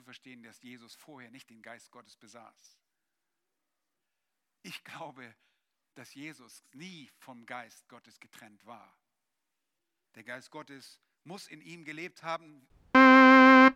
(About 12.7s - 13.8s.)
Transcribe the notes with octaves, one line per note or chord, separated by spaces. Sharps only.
C4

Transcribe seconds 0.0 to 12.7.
verstehen, dass Jesus vorher nicht den Geist Gottes besaß. Ich glaube, dass Jesus nie vom Geist Gottes getrennt war. Der Geist Gottes muss in ihm gelebt haben,